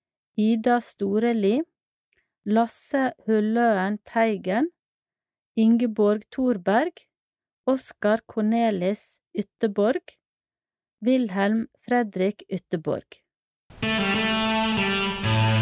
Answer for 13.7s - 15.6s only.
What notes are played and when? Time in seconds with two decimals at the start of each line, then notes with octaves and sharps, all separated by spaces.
13.83 A3
13.99 G3
14.15 A3
14.77 G3
15.24 A2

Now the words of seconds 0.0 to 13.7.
Ida Storeli Lasse Hulløen Teigen Ingeborg Thorberg Oskar Cornelis Ytterborg Wilhelm Fredrik Ytterborg